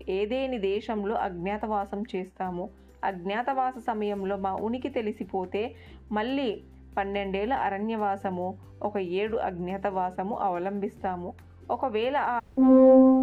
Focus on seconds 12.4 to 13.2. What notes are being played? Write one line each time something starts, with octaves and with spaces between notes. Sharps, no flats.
C4